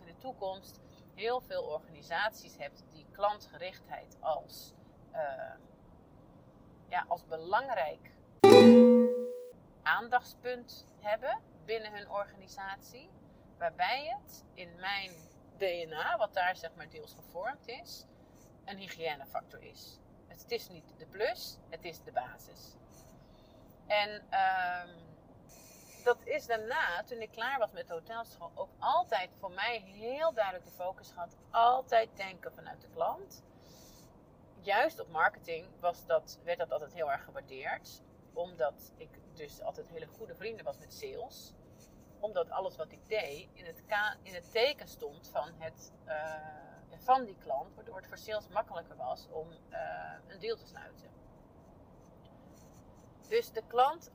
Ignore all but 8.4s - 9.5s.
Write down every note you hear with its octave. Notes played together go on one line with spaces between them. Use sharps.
G4
B4
A#3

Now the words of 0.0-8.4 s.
in de toekomst, heel veel organisaties hebt die klantgerichtheid als, ehm, ja, als belangrijk